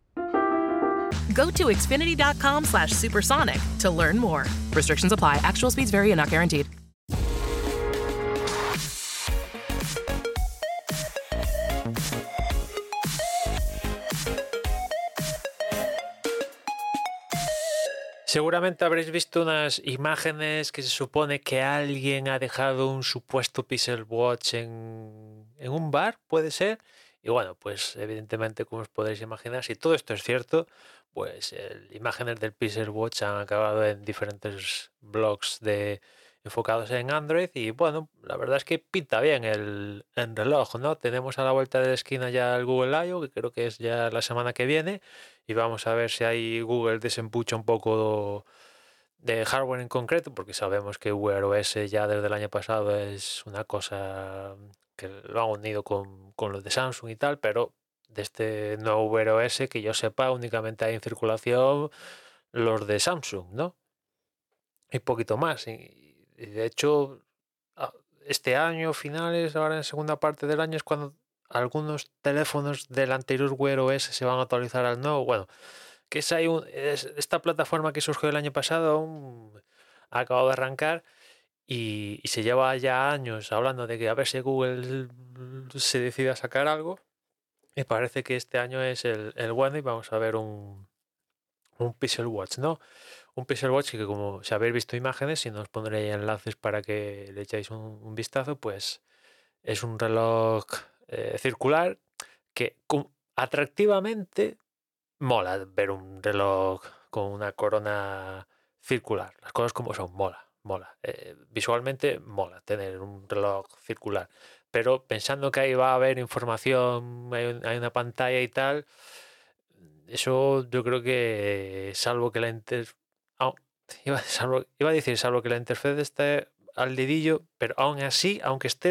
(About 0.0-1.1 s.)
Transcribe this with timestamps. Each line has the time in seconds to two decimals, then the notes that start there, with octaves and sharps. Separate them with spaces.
0.17 F4
0.34 E4 G4
0.51 E4
0.68 F4
0.82 G4
0.96 F4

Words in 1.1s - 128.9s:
Go to xfinity.com slash supersonic to learn more. Restrictions apply. Actual speeds vary and not guaranteed. Seguramente habréis visto unas imágenes que se supone que alguien ha dejado un supuesto Pixel Watch en, en un bar, puede ser. Y bueno, pues evidentemente, como os podréis imaginar, si todo esto es cierto, pues el, imágenes del Pixel Watch han acabado en diferentes blogs de, enfocados en Android y bueno, la verdad es que pinta bien el, reloj, ¿no? Tenemos a la vuelta de la esquina ya el Google I.O., que creo que es ya la semana que viene y vamos a ver si ahí Google desempucha un poco de hardware en concreto, porque sabemos que Wear OS ya desde el año pasado es una cosa que lo han unido con, con los de Samsung y tal, pero de este nuevo Wear OS que yo sepa únicamente hay en circulación los de Samsung, ¿no? Y poquito más. Y, de hecho, este año, finales, ahora en segunda parte del año, es cuando algunos teléfonos del anterior Wear OS se van a actualizar al nuevo. Bueno, que es, un, esta plataforma que surgió el año pasado, ha acabado de arrancar y, se lleva ya años hablando de que a ver si Google se decide a sacar algo. Y parece que este año es el, el bueno y vamos a ver un, un Pixel Watch, ¿no? Un Pixel Watch que como si habéis visto imágenes, y no os pondré enlaces para que le echáis un, vistazo, pues es un reloj eh, circular que atractivamente mola ver un reloj con una corona circular. Las cosas como son, mola, mola. Eh, visualmente mola tener un reloj circular. Pero pensando que ahí va a haber información, hay, una pantalla y tal, eso yo creo que salvo que la inter iba, a decir, salvo que la interfaz esté al dedillo, pero aún así, aunque esté